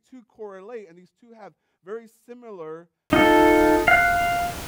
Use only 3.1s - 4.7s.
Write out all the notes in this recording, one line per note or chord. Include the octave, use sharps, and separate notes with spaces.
D#4 F4 A4
F5 F#6